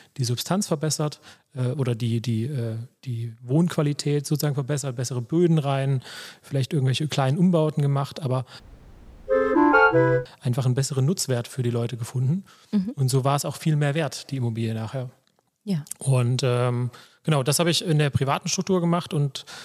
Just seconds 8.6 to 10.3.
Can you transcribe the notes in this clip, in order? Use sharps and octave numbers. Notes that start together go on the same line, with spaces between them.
C4 G#4 A4 C5
D4 E4 F4
A4 C5 F#5 G#5 C#6 F6
C3 E4 B4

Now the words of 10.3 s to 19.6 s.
einfach einen besseren Nutzwert für die Leute gefunden. Mhm. Und so war es auch viel mehr wert, die Immobilie nachher. Ja. Und ähm, genau, das habe ich in der privaten Struktur gemacht und